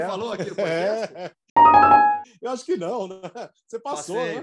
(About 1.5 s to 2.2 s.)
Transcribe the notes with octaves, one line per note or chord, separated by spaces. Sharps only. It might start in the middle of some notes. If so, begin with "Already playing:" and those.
A#5
D#6
G#5
E6
G#5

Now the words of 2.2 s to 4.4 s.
Eu acho que não, né? Você passou, passei, né?